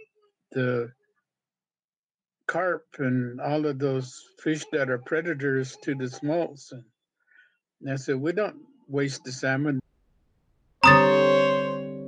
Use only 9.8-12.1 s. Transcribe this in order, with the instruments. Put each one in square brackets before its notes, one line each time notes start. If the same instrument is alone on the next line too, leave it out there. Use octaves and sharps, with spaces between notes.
[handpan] D3 G3 C4 [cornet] C5 [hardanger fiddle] C#5 [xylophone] A#5 D#6 A6